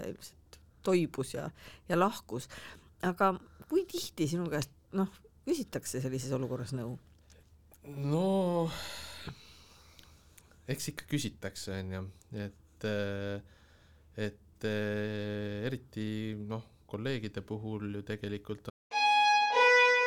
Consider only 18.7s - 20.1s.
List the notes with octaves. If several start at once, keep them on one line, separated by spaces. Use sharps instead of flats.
G#5
B4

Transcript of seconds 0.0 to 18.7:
ilmselt toibus ja, ja lahkus. aga kui tihti sinu käest noh, küsitakse sellises olukorras nõu? no eks ikka küsitakse, on ju, et, et eriti noh, kolleegide puhul ju tegelikult